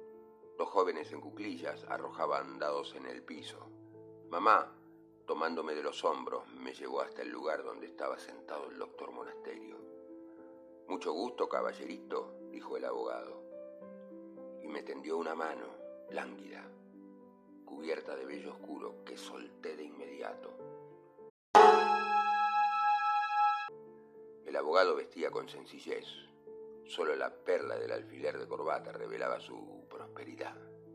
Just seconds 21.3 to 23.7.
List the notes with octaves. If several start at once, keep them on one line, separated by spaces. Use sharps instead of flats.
G#3 A3 F#4 G#5 E6